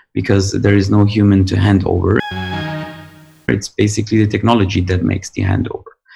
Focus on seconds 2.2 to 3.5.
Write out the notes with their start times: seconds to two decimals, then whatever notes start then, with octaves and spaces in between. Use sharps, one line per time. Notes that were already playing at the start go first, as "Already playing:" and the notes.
Already playing: G#5
2.31 F#2
2.53 D#3